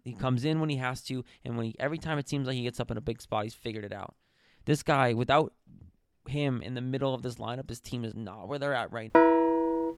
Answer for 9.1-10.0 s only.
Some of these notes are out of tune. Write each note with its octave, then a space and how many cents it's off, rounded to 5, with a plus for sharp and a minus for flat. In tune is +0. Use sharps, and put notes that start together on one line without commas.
E4 +0 B4 -30 A#5 +15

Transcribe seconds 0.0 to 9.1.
He comes in when he has to, and when he every time it seems like he gets up in a big spot, he's figured it out. This guy, without him in the middle of this lineup, this team is not where they're at right